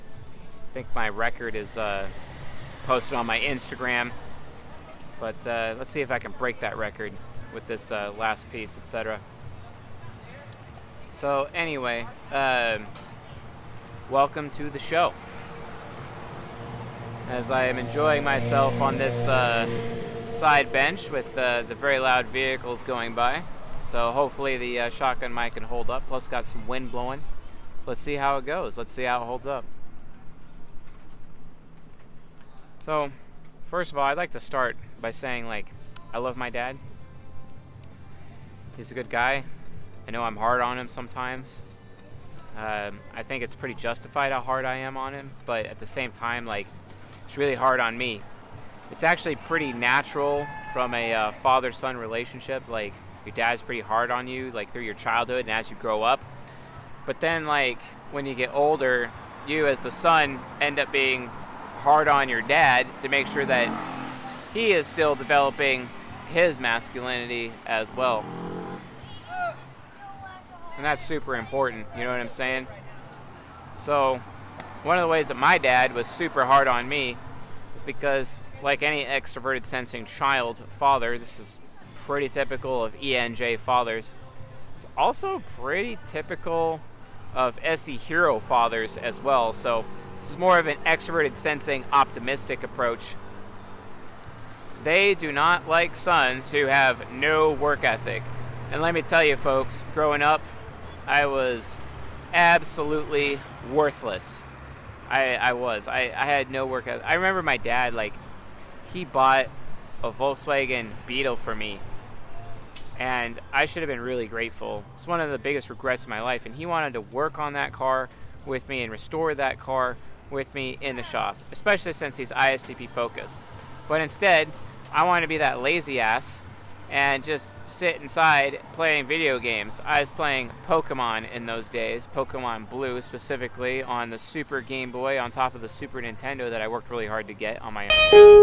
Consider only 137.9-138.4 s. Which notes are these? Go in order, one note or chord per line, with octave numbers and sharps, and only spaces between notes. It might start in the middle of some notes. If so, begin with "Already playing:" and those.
Already playing: D#5
G#4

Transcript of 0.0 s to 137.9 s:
I think my record is uh, posted on my Instagram. But uh, let's see if I can break that record with this uh, last piece, etc. So anyway, um welcome to the show. As I am enjoying myself on this uh, side bench with uh, the very loud vehicles going by, so hopefully the uh, shotgun mic can hold up. Plus, got some wind blowing. Let's see how it goes. Let's see how it holds up. So, first of all, I'd like to start by saying, like, I love my dad. He's a good guy. I know I'm hard on him sometimes. Um, I think it's pretty justified how hard I am on him, but at the same time, like, it's really hard on me. It's actually pretty natural from a uh, father son relationship. Like, your dad's pretty hard on you, like, through your childhood and as you grow up. But then, like, when you get older, you as the son end up being hard on your dad to make sure that he is still developing his masculinity as well. And that's super important, you know what I'm saying? So, one of the ways that my dad was super hard on me is because, like any extroverted sensing child father, this is pretty typical of ENJ fathers. It's also pretty typical of SE hero fathers as well. So, this is more of an extroverted sensing optimistic approach. They do not like sons who have no work ethic. And let me tell you, folks, growing up, I was absolutely worthless. I, I was. I, I had no work ethic. I remember my dad, like, he bought a Volkswagen Beetle for me. And I should have been really grateful. It's one of the biggest regrets of my life. And he wanted to work on that car with me and restore that car with me in the shop, especially since he's ISTP focused. But instead, I wanted to be that lazy ass and just sit inside playing video games. I was playing Pokemon in those days, Pokemon Blue specifically, on the Super Game Boy on top of the Super Nintendo that I worked really hard to get on my